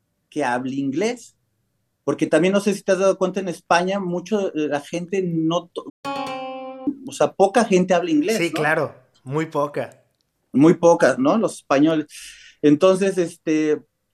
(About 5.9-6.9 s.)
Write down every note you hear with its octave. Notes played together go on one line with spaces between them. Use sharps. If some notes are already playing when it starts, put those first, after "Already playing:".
C#4
C4
C4